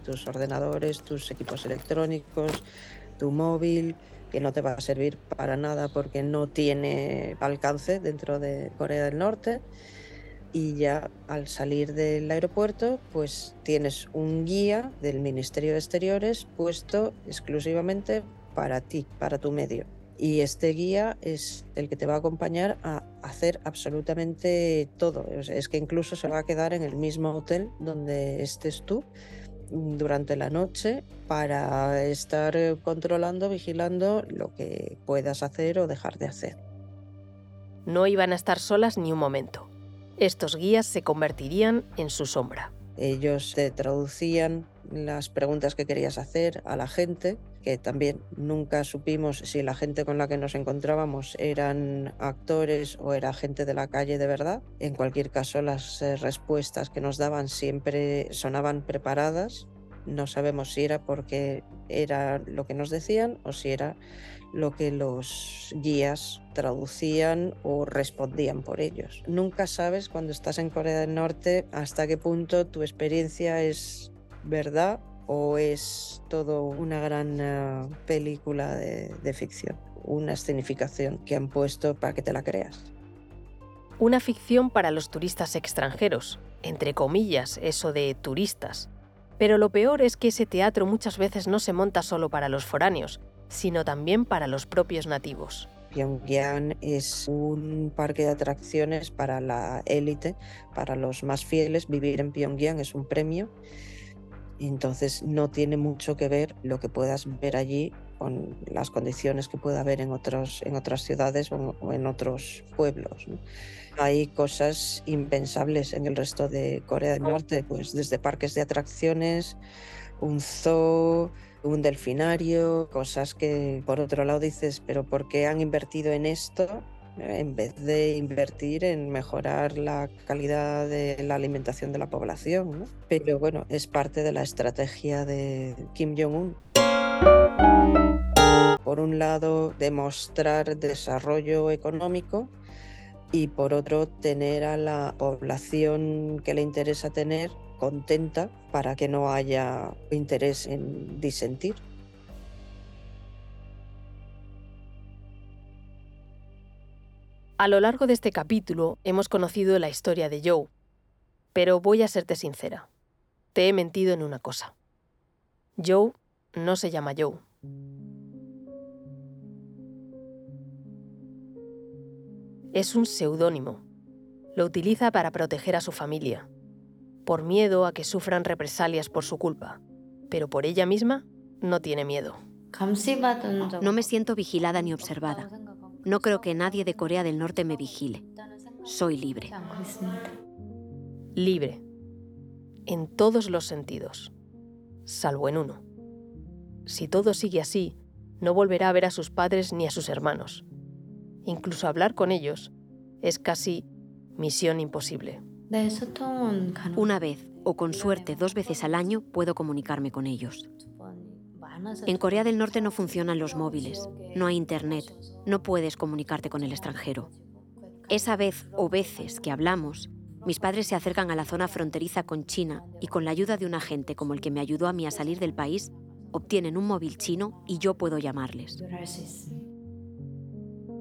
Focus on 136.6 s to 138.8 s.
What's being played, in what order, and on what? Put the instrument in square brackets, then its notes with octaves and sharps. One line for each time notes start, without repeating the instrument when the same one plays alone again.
[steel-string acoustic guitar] A#3 C#4 C5
[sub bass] C#2 [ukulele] F#4 D5
[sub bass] B1 [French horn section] G3 D4 D#4 [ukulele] F#5 G#5
[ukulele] E5
[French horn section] D3 [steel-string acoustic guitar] G#4 A#4 [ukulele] G5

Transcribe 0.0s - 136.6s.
tus ordenadores, tus equipos electrónicos, tu móvil, que no te va a servir para nada porque no tiene alcance dentro de Corea del Norte. Y ya al salir del aeropuerto, pues tienes un guía del Ministerio de Exteriores puesto exclusivamente para ti, para tu medio. Y este guía es el que te va a acompañar a hacer absolutamente todo. Es que incluso se va a quedar en el mismo hotel donde estés tú durante la noche para estar controlando, vigilando lo que puedas hacer o dejar de hacer. No iban a estar solas ni un momento. Estos guías se convertirían en su sombra. Ellos te traducían las preguntas que querías hacer a la gente, que también nunca supimos si la gente con la que nos encontrábamos eran actores o era gente de la calle de verdad. En cualquier caso, las eh, respuestas que nos daban siempre sonaban preparadas. No sabemos si era porque era lo que nos decían o si era lo que los guías traducían o respondían por ellos. Nunca sabes cuando estás en Corea del Norte hasta qué punto tu experiencia es verdad o es todo una gran uh, película de, de ficción, una escenificación que han puesto para que te la creas. Una ficción para los turistas extranjeros, entre comillas, eso de turistas. Pero lo peor es que ese teatro muchas veces no se monta solo para los foráneos, sino también para los propios nativos. Pyongyang es un parque de atracciones para la élite, para los más fieles. Vivir en Pyongyang es un premio. Entonces no tiene mucho que ver lo que puedas ver allí con las condiciones que pueda haber en, otros, en otras ciudades o en otros pueblos. ¿no? Hay cosas impensables en el resto de Corea del Norte, pues desde parques de atracciones, un zoo, un delfinario, cosas que por otro lado dices, pero ¿por qué han invertido en esto en vez de invertir en mejorar la calidad de la alimentación de la población. ¿no? Pero bueno, es parte de la estrategia de Kim Jong-un.